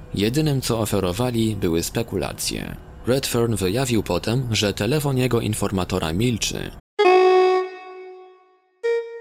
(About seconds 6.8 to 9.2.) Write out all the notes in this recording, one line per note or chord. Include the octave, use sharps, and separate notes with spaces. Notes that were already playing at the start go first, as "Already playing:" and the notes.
G#4
F#4
A#4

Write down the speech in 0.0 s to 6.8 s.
Jedynym co oferowali były spekulacje. Redfern wyjawił potem, że telefon jego informatora milczy.